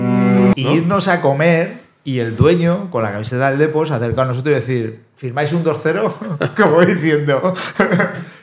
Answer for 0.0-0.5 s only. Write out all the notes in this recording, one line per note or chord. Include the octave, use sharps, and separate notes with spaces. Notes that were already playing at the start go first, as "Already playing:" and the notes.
Already playing: B2 G3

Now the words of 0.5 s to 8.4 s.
y ¿no? irnos a comer y el dueño, con la camiseta del Depos, se acerca a nosotros y decir, ¿firmáis un 2-0? Como diciendo,